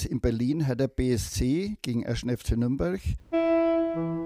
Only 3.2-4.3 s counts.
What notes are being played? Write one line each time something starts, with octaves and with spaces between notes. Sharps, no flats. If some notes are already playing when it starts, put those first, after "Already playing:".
E4
E3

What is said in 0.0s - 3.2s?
In Berlin hat der BSC gegen 1. FC Nürnberg